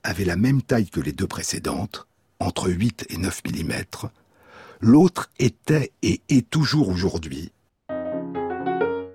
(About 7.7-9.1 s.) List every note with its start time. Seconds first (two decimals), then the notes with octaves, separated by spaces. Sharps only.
7.89 F2 D#4
8.05 D#4
8.12 C#3 F3
8.34 F2 G#4
8.50 F#4
8.58 C#3 F3
8.66 F#4
8.81 F#2 A#4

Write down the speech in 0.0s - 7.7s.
avait la même taille que les deux précédentes, entre 8 et 9 mm. L'autre était et est toujours aujourd'hui